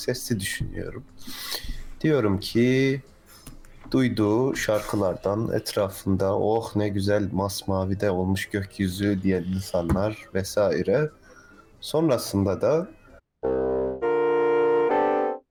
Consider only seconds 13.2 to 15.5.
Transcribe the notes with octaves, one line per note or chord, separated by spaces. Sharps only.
C2
D3 F4 A#4
B3 C4 D4 G4 A4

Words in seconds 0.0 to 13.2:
Sesli düşünüyorum. Diyorum ki duyduğu şarkılardan etrafında oh ne güzel masmavide olmuş gökyüzü diyen insanlar vesaire. Sonrasında da